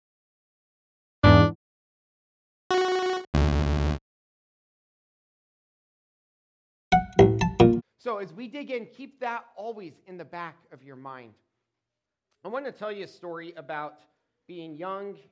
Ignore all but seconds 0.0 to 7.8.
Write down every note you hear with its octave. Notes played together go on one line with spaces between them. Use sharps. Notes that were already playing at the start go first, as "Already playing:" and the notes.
E2 G#2 D4
F#4
D2
F#5
A1
A5
A#2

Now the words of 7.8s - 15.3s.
So, as we dig in, keep that always in the back of your mind. I want to tell you a story about being young